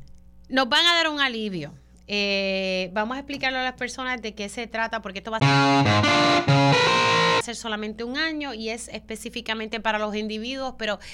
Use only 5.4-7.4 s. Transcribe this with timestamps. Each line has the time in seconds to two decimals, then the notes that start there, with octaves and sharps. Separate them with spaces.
5.42 C#3
5.85 G#2
6.03 D4 F4
6.48 C#3
6.72 A#4 B4
6.87 A#4 C5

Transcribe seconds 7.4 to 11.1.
ser solamente un año y es específicamente para los individuos, pero